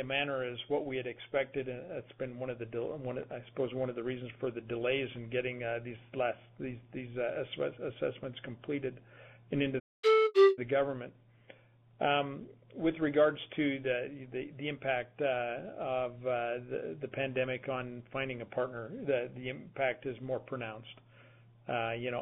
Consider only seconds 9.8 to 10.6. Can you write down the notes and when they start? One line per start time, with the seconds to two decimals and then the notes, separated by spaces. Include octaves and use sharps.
10.04 A4
10.35 G4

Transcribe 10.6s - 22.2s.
the government. Um, with regards to the impact uh, of uh, the pandemic on finding a partner, the impact is more pronounced. Uh you know,